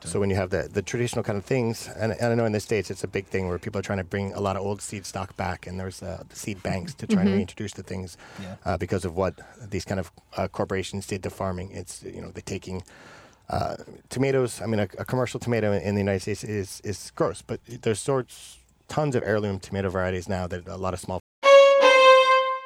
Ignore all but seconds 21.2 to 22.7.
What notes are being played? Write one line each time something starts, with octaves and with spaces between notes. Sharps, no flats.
C#5
C5